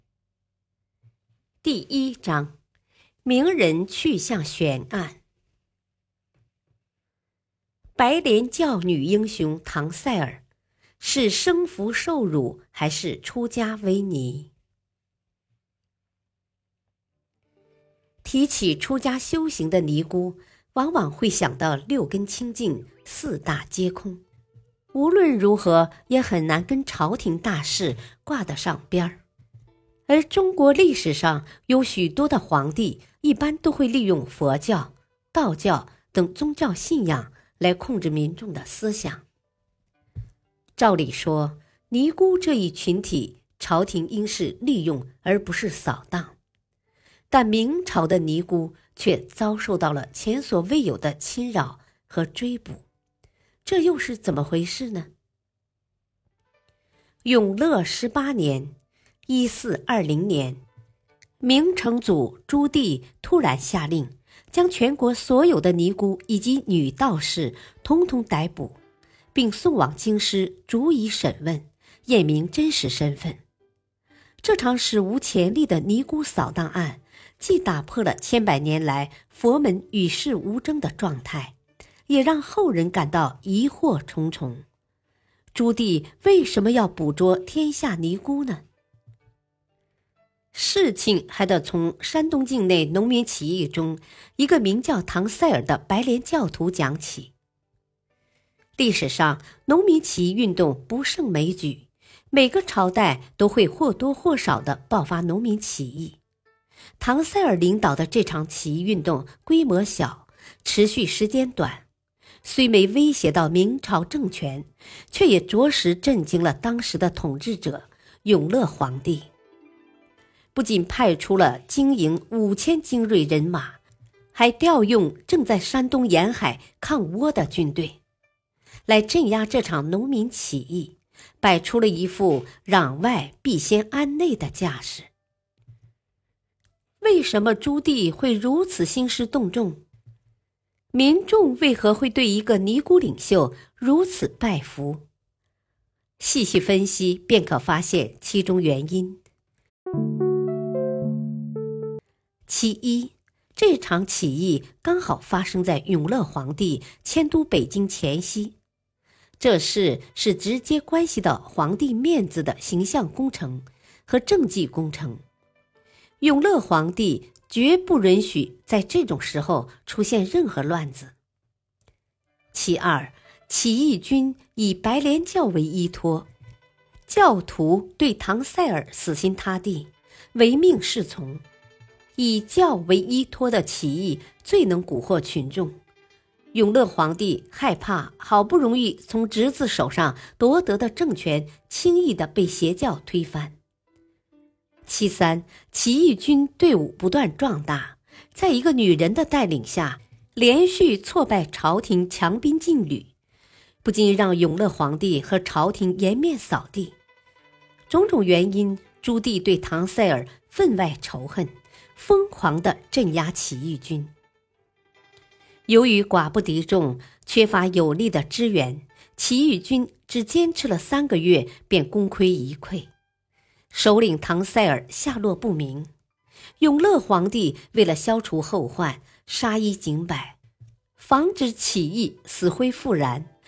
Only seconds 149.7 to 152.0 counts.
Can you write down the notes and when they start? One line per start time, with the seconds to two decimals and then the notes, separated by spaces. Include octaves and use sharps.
149.86 F#4
149.93 D3 A3 E4
150.20 F#4
150.48 E5
150.75 C5
151.02 D3 A3
151.56 A4
151.83 A4